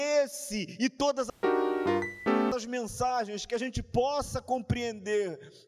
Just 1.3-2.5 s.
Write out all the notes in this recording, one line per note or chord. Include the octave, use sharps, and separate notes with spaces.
D4 D#4 F#4 G4 A#4
G2 F4 A#4
B6
A3 B3 C#4 G4 A4